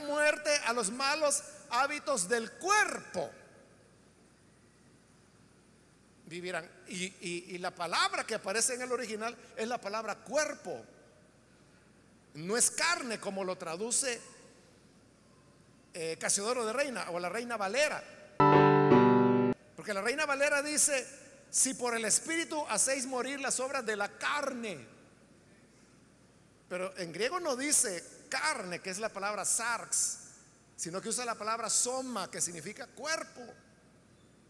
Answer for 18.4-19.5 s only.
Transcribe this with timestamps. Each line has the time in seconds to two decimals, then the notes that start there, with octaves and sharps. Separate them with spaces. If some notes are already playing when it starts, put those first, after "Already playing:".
Already playing: D3 G3 A5 B5 E6
18.52 D3 G3
18.91 B2 G3